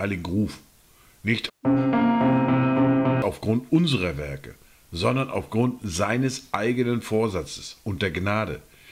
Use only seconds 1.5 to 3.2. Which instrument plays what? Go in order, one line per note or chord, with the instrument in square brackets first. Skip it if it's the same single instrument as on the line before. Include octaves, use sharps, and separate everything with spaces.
[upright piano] C3 [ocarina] C#4
[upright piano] A#3
[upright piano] C3 [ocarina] C4
[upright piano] C3
[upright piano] C3 [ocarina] C#4
[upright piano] C3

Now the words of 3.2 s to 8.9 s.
aufgrund unserer Werke, sondern aufgrund seines eigenen Vorsatzes und der Gnade,